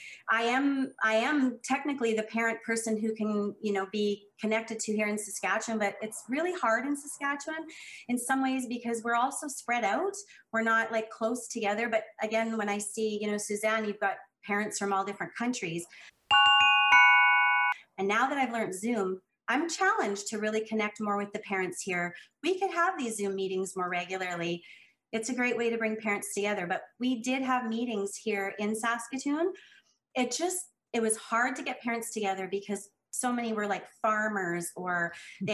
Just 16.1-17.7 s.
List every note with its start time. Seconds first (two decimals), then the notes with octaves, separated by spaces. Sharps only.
16.31 G#5 C#6 F#6 F7
16.46 F7
16.61 D#7
16.92 B5 F#6 C#7